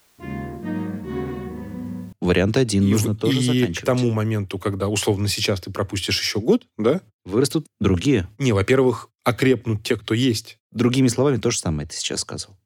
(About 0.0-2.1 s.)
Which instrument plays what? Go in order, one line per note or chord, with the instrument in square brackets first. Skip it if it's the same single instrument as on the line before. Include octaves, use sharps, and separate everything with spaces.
[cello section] D#2 C#3 G#3 F4
G#2 F#3 A#3 D#4
D#2 C#3 G#3 B3 F#4
G#2 F#3 B3